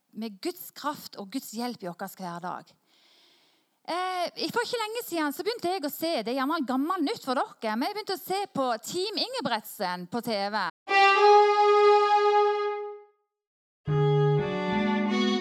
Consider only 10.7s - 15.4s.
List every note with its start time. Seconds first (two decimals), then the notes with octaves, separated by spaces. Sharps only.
10.90 G4
11.20 G#4
13.87 D3 G#4
14.39 F#3 D4 F#4
14.72 G#3 A#3
15.08 B3 F#4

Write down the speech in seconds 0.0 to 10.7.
med Guds kraft og Guds hjelp i vår hverdag. Eh, for ikke lenge siden så begynte jeg å se det er gammelt nytt for dere, men jeg begynte å se på Team Ingebretsen på TV.